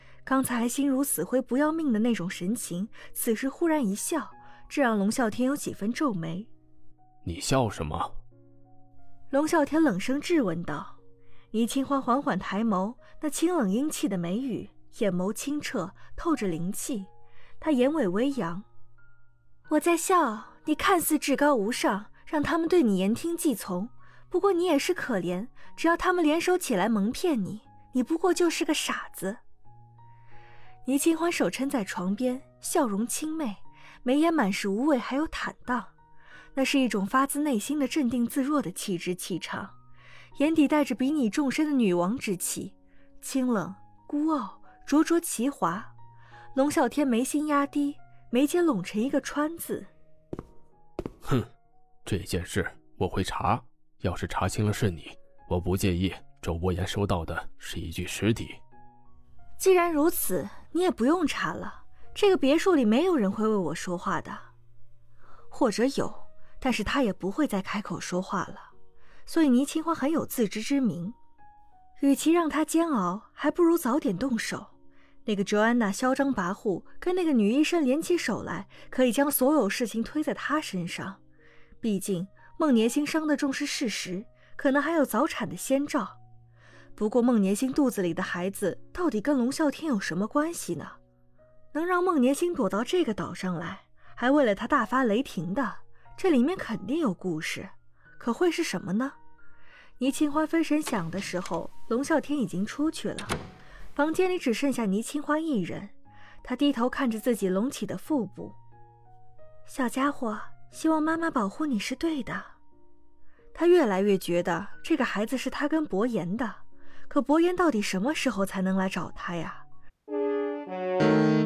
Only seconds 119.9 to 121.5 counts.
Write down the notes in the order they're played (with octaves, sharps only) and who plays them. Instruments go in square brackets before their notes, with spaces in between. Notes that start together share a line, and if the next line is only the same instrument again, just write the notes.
[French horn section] D4 G#4
F#3
[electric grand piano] D#3 A3